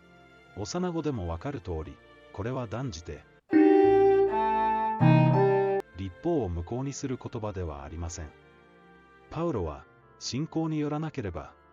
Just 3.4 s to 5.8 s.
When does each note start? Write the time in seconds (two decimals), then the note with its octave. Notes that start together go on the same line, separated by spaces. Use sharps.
3.53 D4 D#4 F#4 G4
3.84 A1
4.29 A3
5.00 C3 E3 A#3 D#4
5.33 G3 A5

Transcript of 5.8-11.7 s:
立法を無効にする言葉ではありません。パウロは、信仰によらなければ、